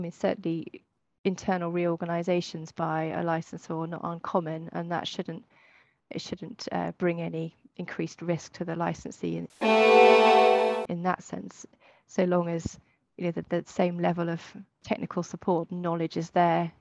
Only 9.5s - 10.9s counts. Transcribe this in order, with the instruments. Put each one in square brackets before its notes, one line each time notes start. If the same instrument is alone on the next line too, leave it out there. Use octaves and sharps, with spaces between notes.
[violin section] A3 A#3 G4 B4 F#5 A5